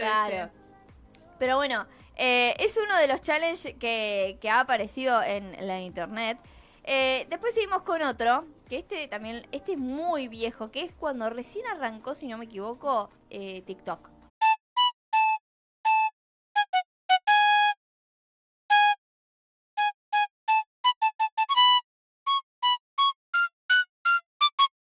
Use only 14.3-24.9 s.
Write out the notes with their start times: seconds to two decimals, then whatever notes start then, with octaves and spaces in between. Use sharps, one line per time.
14.41 A5
14.77 B5
15.13 A5
15.85 A5
16.56 G#5
16.73 F#5
17.09 F#5
17.27 G#5
18.70 G#5
19.77 G#5
20.13 G#5
20.48 A5
20.84 B5
21.02 A5
21.20 A5
21.38 A5
21.49 C#6
21.56 B5
22.27 C#6
22.63 B5
22.98 C#6
23.34 F6
23.70 F#6
24.05 F6
24.41 D6
24.59 C#6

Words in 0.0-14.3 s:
Claro. Pero bueno, eh, es uno de los challenges que, que ha aparecido en la internet. Eh, después seguimos con otro, que este también, este es muy viejo, que es cuando recién arrancó, si no me equivoco, eh, TikTok.